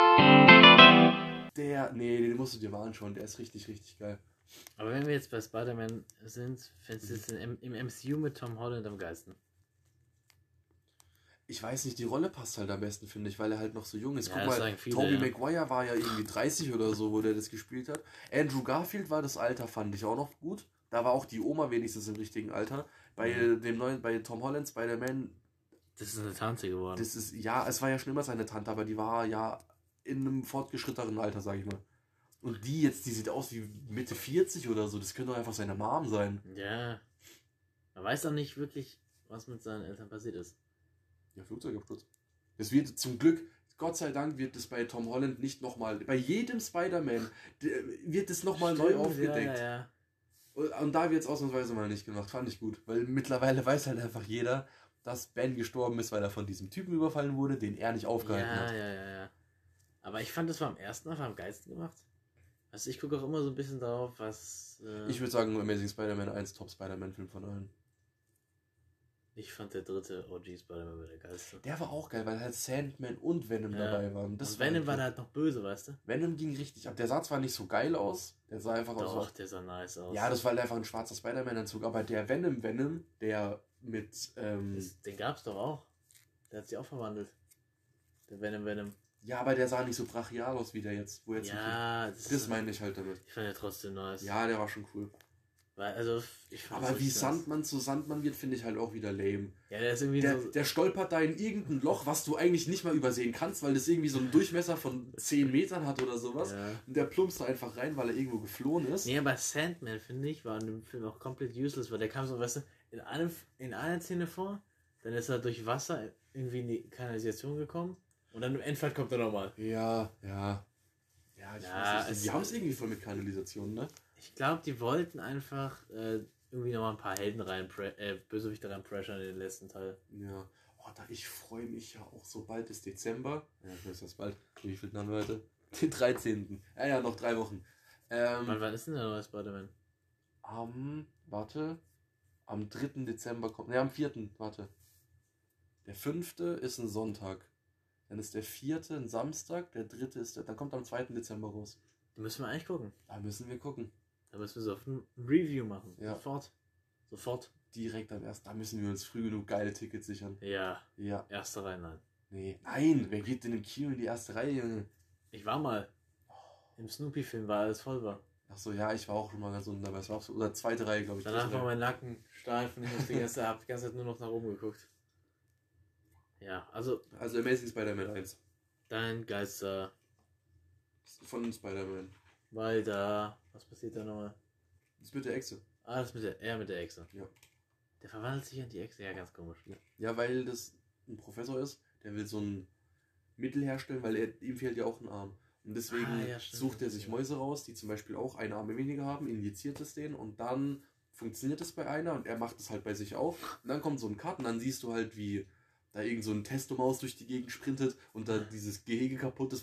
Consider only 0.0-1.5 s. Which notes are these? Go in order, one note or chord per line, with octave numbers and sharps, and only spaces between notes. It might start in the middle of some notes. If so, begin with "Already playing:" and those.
Already playing: F4 A4
D3 G3 C4
F3 A3 C4 A4 C5
B4 D5
E3 G3 B3 C5 E5